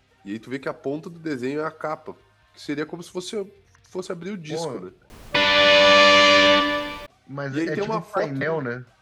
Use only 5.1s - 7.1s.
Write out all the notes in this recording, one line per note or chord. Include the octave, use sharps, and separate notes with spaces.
D4 B4 D5